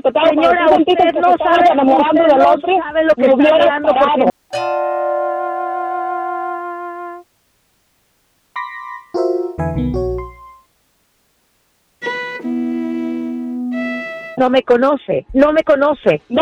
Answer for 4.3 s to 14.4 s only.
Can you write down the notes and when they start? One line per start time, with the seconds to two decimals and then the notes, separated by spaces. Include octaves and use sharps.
4.53 F4 D5 D#5 F#5 A5
8.56 B5 C6 D6 A#6 B6
9.14 F4 F#4 A#4 C5 E5
9.58 E2 D3 E3 B4 E5 G#5
9.74 C2 D#3 B3
9.92 A#1 F#4 C#5
10.18 C6
12.03 B4
12.44 B3 E4
13.74 E5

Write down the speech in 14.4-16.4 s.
no me conoce, no me conoce, No.